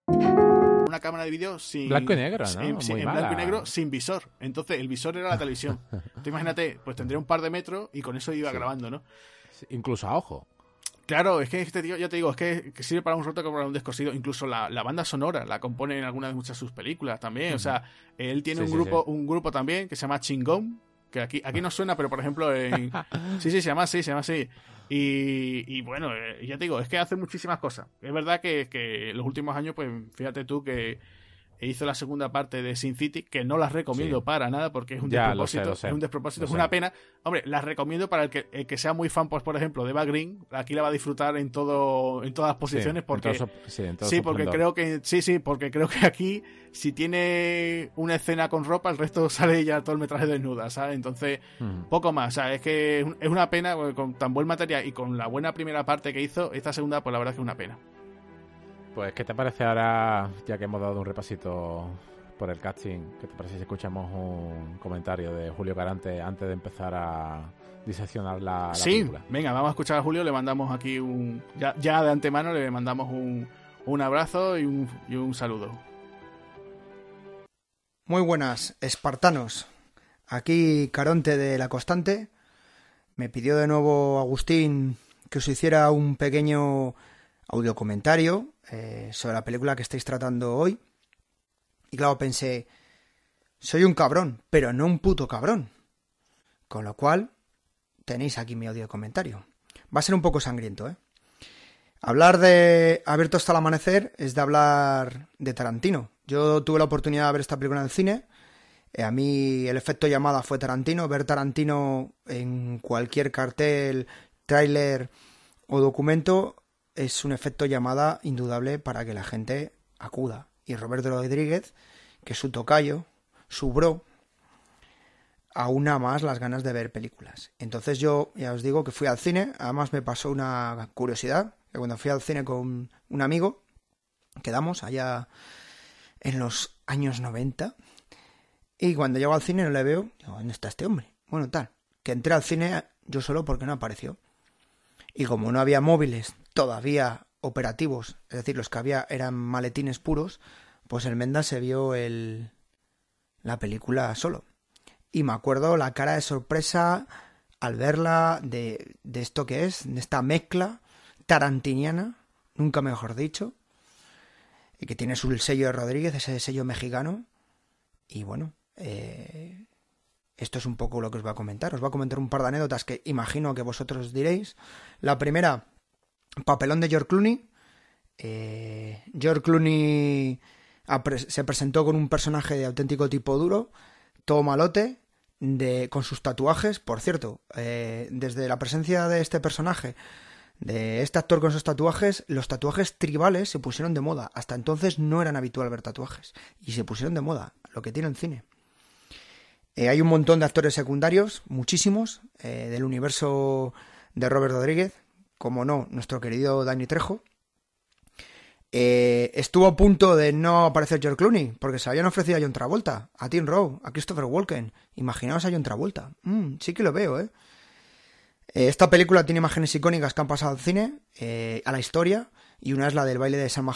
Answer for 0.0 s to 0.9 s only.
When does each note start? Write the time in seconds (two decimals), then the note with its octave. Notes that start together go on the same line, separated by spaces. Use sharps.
0.08 D#3 G#3 B3 F4
0.25 F#4
0.37 G#4
0.50 F#4
0.62 G#4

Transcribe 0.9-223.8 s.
una cámara de vídeo sin. Blanco y negro, ¿no? en blanco y negro, sin visor. Entonces, el visor era la televisión. Tú imagínate, pues tendría un par de metros y con eso iba grabando, ¿no? incluso a ojo. Claro, es que este tío, ya te digo, es que, sirve para un roto como para un descosido. Incluso la, banda sonora la compone en algunas de muchas de sus películas también. O sea, él tiene un grupo, un grupo también que se llama Chingón, que aquí, aquí no suena, pero por ejemplo en... Sí, sí, se llama así, se llama así. Y, y bueno, eh, ya te digo, es que hace muchísimas cosas. Es verdad que, que los últimos años, pues fíjate tú que e hizo la segunda parte de Sin City, que no las recomiendo para nada porque es un despropósito. es un despropósito, es una pena. Hombre, las recomiendo para el que, el que sea muy fan, pues por ejemplo, de Eva Green, aquí la va a disfrutar en todo, en todas las posiciones porque. sí, porque creo que, sí, sí, porque creo que aquí, si tiene una escena con ropa, el resto sale ya todo el metraje desnuda, ¿sabes? Entonces, poco más. O sea, es que es una pena, con tan buen material y con la buena primera parte que hizo, esta segunda, pues la verdad es que es una pena. Pues, ¿qué te parece ahora, ya que hemos dado un repasito por el casting, qué te parece si escuchamos un comentario de Julio Carante antes de empezar a diseccionar la, la sí, venga, vamos a escuchar a Julio, le mandamos aquí un... Ya, ya de antemano le mandamos un, un abrazo y un, y un saludo. Muy buenas, espartanos. Aquí Caronte de La Constante. Me pidió de nuevo Agustín que os hiciera un pequeño audio comentario eh, sobre la película que estáis tratando hoy. Y claro, pensé, soy un cabrón, pero no un puto cabrón. Con lo cual, tenéis aquí mi audio comentario. Va a ser un poco sangriento, ¿eh? Hablar de Abierto hasta el amanecer es de hablar de Tarantino. Yo tuve la oportunidad de ver esta película en el cine. Eh, a mí el efecto llamada fue Tarantino. Ver Tarantino en cualquier cartel, tráiler o documento es un efecto llamada indudable para que la gente acuda. Y Roberto Rodríguez, que es su tocayo, su bro, aúna más las ganas de ver películas. Entonces yo ya os digo que fui al cine, además me pasó una curiosidad, que cuando fui al cine con un amigo, quedamos allá en los años 90, y cuando llego al cine no le veo, digo, ¿dónde está este hombre? Bueno, tal, que entré al cine yo solo porque no apareció. Y como no había móviles todavía operativos, es decir, los que había eran maletines puros, pues el Menda se vio el, la película solo. Y me acuerdo la cara de sorpresa al verla de, de esto que es, de esta mezcla tarantiniana, nunca mejor dicho, y que tiene su sello de Rodríguez, ese sello mexicano. Y bueno, eh, esto es un poco lo que os voy a comentar. Os voy a comentar un par de anécdotas que imagino que vosotros diréis. La primera, papelón de George Clooney. Eh, George Clooney se presentó con un personaje de auténtico tipo duro, todo malote, de, con sus tatuajes. Por cierto, eh, desde la presencia de este personaje, de este actor con sus tatuajes, los tatuajes tribales se pusieron de moda. Hasta entonces no eran habitual ver tatuajes. Y se pusieron de moda, lo que tiene el cine. Eh, hay un montón de actores secundarios, muchísimos, eh, del universo de Robert Rodríguez, como no, nuestro querido Danny Trejo. Eh, estuvo a punto de no aparecer George Clooney, porque se habían ofrecido a John Travolta, a Tim Rowe, a Christopher Walken. Imaginaos a John Travolta. Mm, sí que lo veo, ¿eh? Esta película tiene imágenes icónicas que han pasado al cine, a la historia, y una es la del baile de Salma